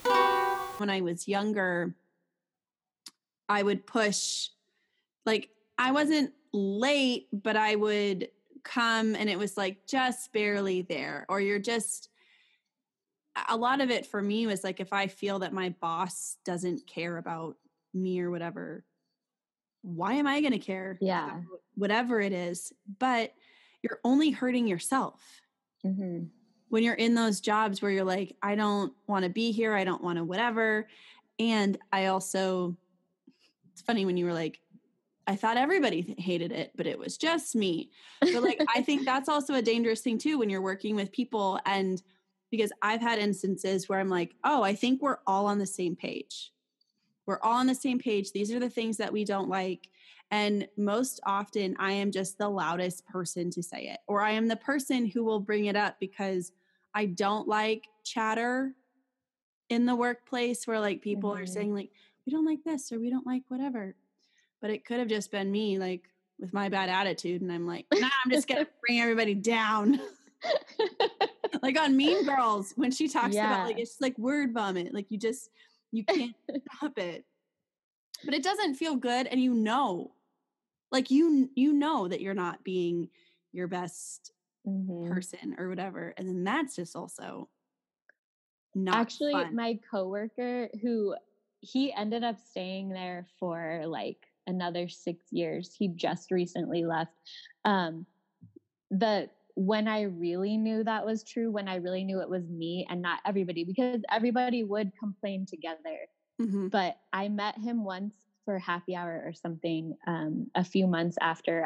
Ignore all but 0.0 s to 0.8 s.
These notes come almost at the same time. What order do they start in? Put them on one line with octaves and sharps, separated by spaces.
B4 G4 F#4